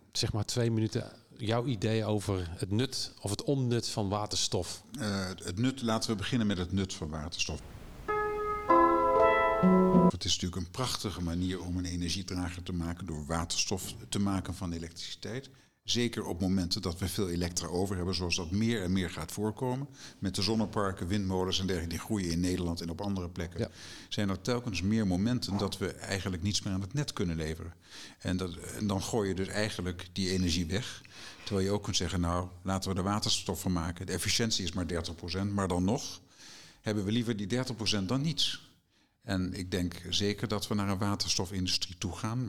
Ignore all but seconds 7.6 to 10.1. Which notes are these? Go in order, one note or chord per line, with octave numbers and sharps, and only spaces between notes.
G#4
C4 E4 E6
A4 E5
F#3
F3 A#3 B3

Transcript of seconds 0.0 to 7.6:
zeg maar twee minuten jouw idee over het nut of het onnut van waterstof? Eh, het nut, laten we beginnen met het nut van waterstof.